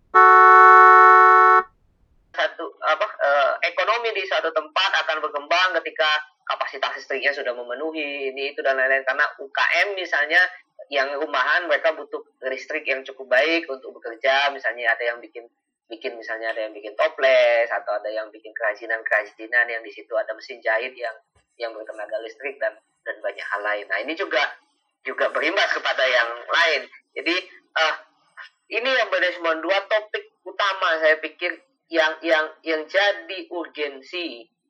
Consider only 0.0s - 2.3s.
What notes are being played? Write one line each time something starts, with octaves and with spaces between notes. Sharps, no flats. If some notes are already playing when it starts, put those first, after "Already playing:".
F#4 A4